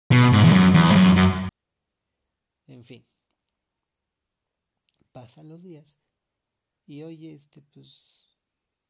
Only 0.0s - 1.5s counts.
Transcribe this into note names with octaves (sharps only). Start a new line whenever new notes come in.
B2
G#2
E2
F#2
E2
G#2
F#2
F#2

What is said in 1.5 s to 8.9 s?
En fin pasan los días y oye, este, pues,